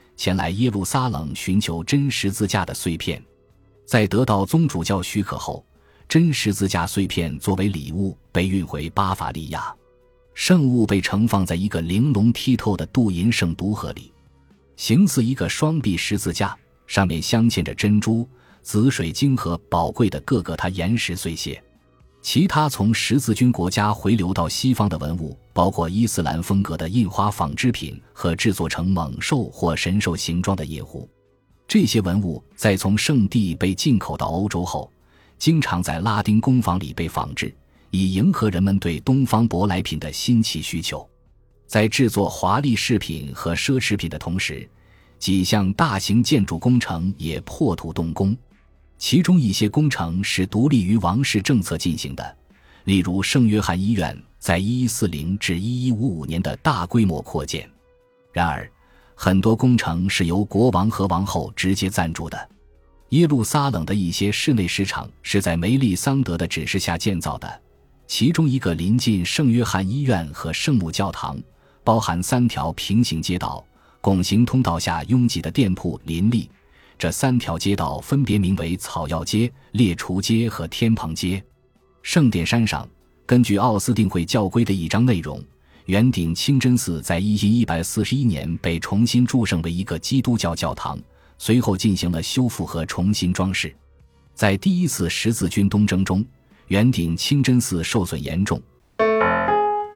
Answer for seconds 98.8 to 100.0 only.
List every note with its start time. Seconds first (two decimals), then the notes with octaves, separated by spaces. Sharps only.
98.99 A3
99.21 F1
99.48 G#4